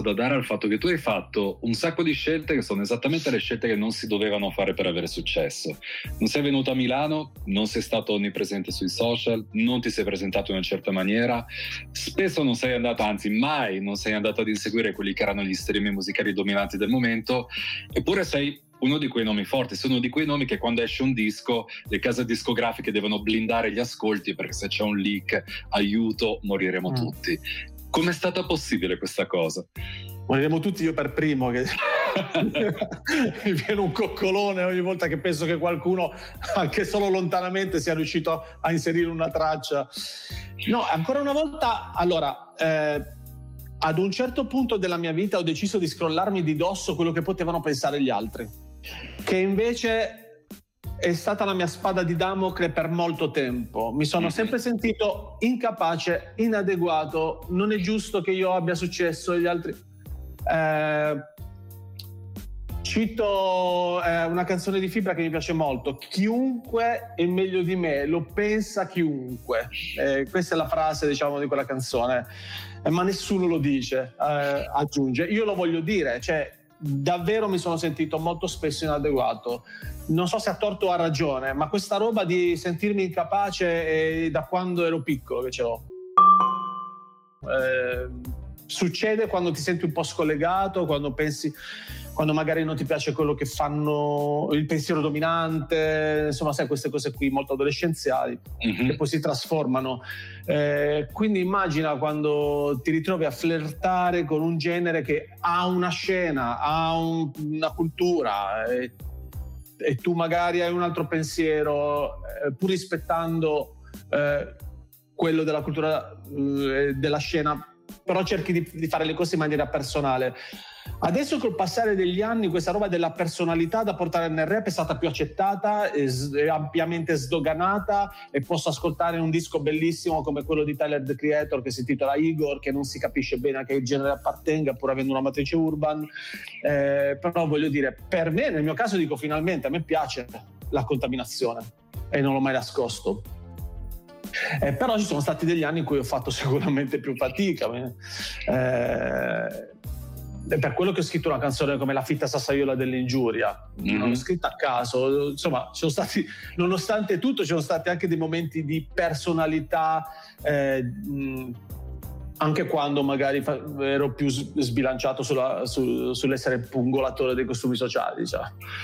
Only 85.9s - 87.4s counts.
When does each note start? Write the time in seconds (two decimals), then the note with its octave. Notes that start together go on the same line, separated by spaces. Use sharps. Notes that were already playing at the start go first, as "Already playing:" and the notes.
Already playing: F#4
86.18 D6
86.40 C6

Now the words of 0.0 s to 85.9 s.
da dare al fatto che tu hai fatto un sacco di scelte che sono esattamente le scelte che non si dovevano fare per avere successo. Non sei venuto a Milano, non sei stato onnipresente sui social, non ti sei presentato in una certa maniera, spesso non sei andato, anzi mai non sei andato ad inseguire quelli che erano gli streaming musicali dominanti del momento, eppure sei uno di quei nomi forti, sono di quei nomi che quando esce un disco le case discografiche devono blindare gli ascolti perché se c'è un leak, aiuto, moriremo mm. tutti. Com'è stata possibile questa cosa? Moriremo tutti io per primo che mi viene un coccolone ogni volta che penso che qualcuno anche solo lontanamente sia riuscito a inserire una traccia. No, ancora una volta, allora, eh, ad un certo punto della mia vita ho deciso di scrollarmi di dosso quello che potevano pensare gli altri che invece è stata la mia spada di Damocle per molto tempo. Mi sono mhm. sempre sentito incapace, inadeguato, non è giusto che io abbia successo e gli altri... Eh, cito eh, una canzone di Fibra che mi piace molto, chiunque è meglio di me, lo pensa chiunque. Eh, questa è la frase diciamo di quella canzone, eh, ma nessuno lo dice, eh, aggiunge. Io lo voglio dire, cioè davvero mi sono sentito molto spesso inadeguato. Non so se ha torto o ha ragione, ma questa roba di sentirmi incapace è da quando ero piccolo che ce l'ho.